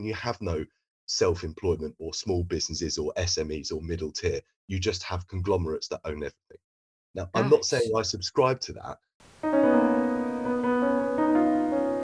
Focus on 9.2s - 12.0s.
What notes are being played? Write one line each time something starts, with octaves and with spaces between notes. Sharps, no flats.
D#4
C#4
B3
A#3
B3
B3
C#4
B3
D#4
F4
C#4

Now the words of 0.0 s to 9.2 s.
You have no self-employment or small businesses or SMEs or middle tier. You just have conglomerates that own everything. Now I'm not saying I subscribe to that